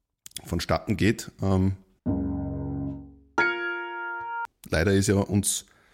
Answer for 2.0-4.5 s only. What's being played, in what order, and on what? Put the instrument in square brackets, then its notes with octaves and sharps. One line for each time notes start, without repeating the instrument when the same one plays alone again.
[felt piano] F#1 C#2 C#3
[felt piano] F4 G#6 C#7 [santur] A#4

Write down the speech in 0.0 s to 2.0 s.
vonstatten geht. Ähm,